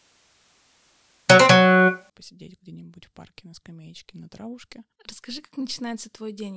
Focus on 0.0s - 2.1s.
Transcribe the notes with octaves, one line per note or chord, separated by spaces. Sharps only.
F#3
C4
F#3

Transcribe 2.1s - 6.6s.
посидеть где-нибудь в парке на скамеечке, на травушке. Расскажи, как начинается твой день.